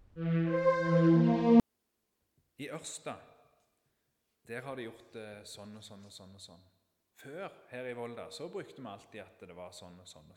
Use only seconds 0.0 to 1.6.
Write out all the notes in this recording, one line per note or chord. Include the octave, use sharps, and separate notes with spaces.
E3
C5
E3
A#3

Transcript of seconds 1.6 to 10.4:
I Ørsta der har de gjort det sånn og sånn og sånn. og sånn. Før, her i Volda, så brukte vi alltid at det var sånn og sånn og